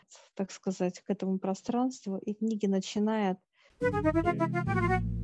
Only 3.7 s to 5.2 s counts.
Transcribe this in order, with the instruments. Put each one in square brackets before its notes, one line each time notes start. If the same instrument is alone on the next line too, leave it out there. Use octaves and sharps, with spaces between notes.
[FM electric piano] G#1 F#2 D3 [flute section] B4
[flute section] G#4
D#4
E4
[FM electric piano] C3 E3 G#3 [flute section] F4
[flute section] E4
F4
[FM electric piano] A1 A2 F3 A#3 [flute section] G4
[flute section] F#4
F4
F#4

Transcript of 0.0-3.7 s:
так сказать, к этому пространству, и книги начинают